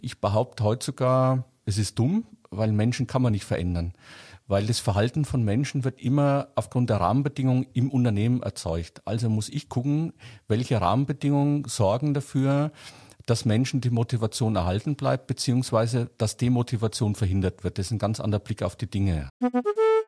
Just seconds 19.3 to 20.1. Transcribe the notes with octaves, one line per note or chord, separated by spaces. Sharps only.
B3
B3
G#4
A4